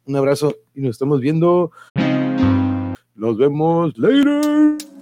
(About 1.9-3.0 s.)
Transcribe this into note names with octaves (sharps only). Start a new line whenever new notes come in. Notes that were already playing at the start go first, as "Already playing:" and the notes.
C#3 F3 G#3 C4 D#4
G2 F3 C4 D#4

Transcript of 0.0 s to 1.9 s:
Un abrazo y nos estamos viendo.